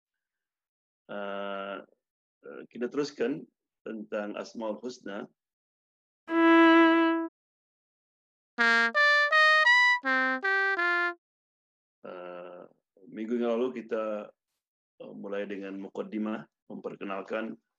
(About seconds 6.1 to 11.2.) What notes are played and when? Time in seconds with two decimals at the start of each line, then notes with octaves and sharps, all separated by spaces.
6.32 E4
8.59 A#3
8.95 D5
9.31 D#5
9.65 B5
10.06 C4
10.44 G4
10.77 F4